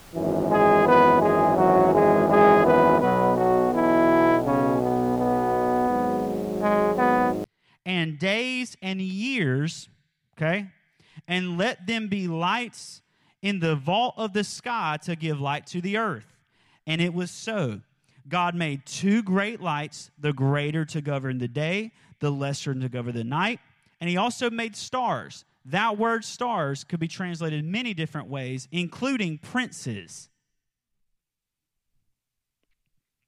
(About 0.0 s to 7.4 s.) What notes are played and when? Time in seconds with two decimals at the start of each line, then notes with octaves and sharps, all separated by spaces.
0.14 G#1 F#2 E3
0.50 G#3 G#4
0.86 B3 B4
1.21 G#3 G#4
1.57 F#3 F#4
1.93 G#3 G#4
2.29 G#3 G#4
2.65 B3 B4
3.01 B1 B2 F#3 B3 B4
3.37 F#3 F#4
3.73 E3 E4
4.45 C#3 C#4
4.81 B3
5.17 B3
5.89 G#1 G#2 F#3
6.60 G#3
6.96 B3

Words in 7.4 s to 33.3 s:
and days and years, okay? And let them be lights in the vault of the sky to give light to the earth. And it was so. God made two great lights, the greater to govern the day, the lesser to govern the night. And he also made stars. That word stars could be translated many different ways, including princes.